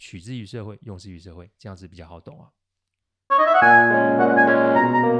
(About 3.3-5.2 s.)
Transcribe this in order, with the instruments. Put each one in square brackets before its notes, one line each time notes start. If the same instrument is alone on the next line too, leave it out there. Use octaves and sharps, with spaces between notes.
[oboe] C#5
D#5
E5
F#5
[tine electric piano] A#2 [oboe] G#5
[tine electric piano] G#3 C#4
[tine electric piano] A#2 [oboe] F#5
[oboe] G#5
[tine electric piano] G#3 C#4
[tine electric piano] B2 [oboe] A#5
[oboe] A#5
[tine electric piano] A#3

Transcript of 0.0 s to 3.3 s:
取之于社会，用之于社会，这样子比较好懂啊。